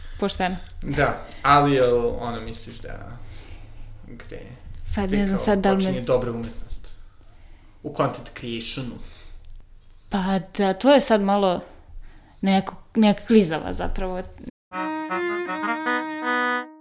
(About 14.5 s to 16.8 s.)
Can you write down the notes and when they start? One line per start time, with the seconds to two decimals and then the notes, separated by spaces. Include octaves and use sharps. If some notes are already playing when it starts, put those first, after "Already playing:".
14.73 F#3 D#4
15.10 F#3 F4
15.29 G#3
15.48 F#3 D#4
15.63 G#3
15.67 A#3
15.86 B3
16.24 B3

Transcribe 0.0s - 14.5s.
Pošteno. Da, ali jel, ono, misliš da gde, pa, ne znam sad da li me... dobra umetnost u content creationu? Pa da, to je sad malo neko, neka klizava zapravo